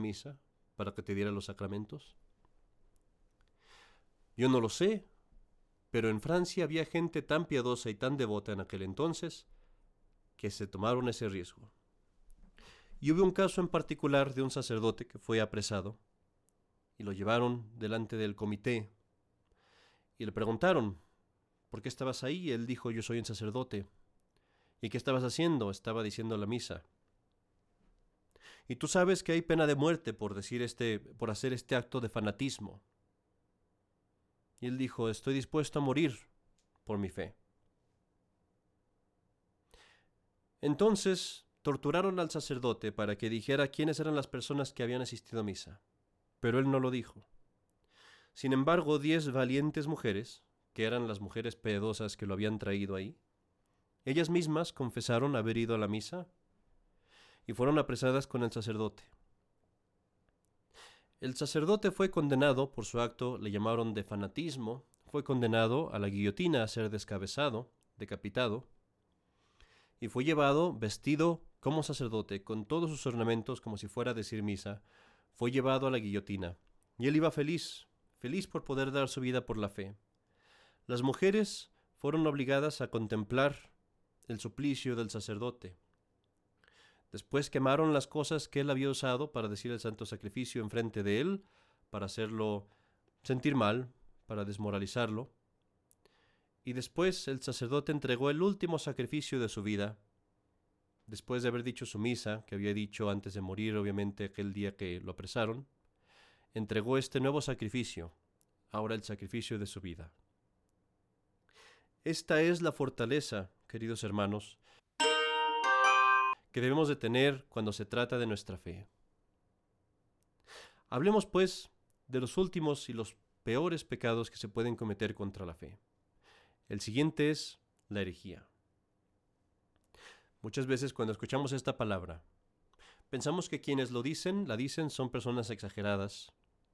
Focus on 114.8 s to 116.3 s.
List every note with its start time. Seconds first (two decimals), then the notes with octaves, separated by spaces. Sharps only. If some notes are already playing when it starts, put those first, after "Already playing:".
115.00 D#4 A#4 A#5 F7 G7
115.64 G4 C5
115.84 G5 C6 E6 D#7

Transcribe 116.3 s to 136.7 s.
que debemos de tener cuando se trata de nuestra fe. Hablemos, pues, de los últimos y los peores pecados que se pueden cometer contra la fe. El siguiente es la herejía. Muchas veces cuando escuchamos esta palabra, pensamos que quienes lo dicen, la dicen, son personas exageradas,